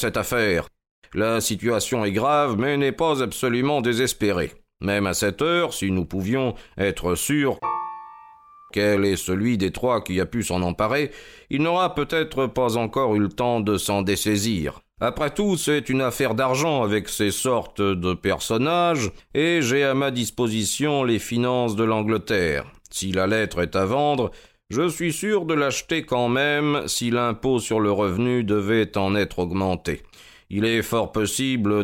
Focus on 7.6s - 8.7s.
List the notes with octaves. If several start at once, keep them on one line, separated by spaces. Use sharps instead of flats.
A5 A#5 C#6 D6